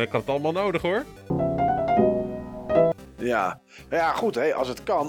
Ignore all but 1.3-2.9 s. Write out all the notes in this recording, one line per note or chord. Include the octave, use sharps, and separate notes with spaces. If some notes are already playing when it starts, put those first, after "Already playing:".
Already playing: E2 C#3 F3
E5
F5
F#5
E5
F5
C#2 B2 F#3 D#5
D#5
E3 E5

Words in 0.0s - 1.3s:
Ik had het allemaal nodig hoor.